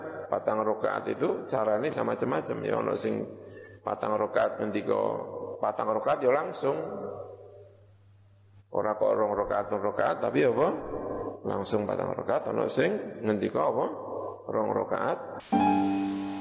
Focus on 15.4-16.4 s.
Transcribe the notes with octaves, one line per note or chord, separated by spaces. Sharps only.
G2 D3 G3 G5
G#5
G5